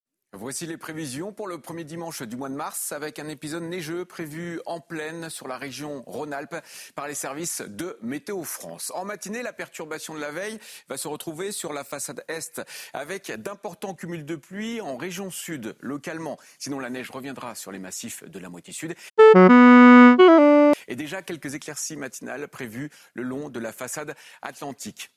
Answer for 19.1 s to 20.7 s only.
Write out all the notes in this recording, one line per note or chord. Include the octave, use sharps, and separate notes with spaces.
A4
F#3
B3
F#4
E4
D4